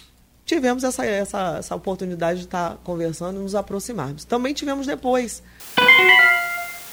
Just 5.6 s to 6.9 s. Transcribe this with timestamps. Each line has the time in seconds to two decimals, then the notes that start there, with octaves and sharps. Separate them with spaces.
5.78 B4
5.88 C6
5.99 F#4
6.09 B5
6.19 F5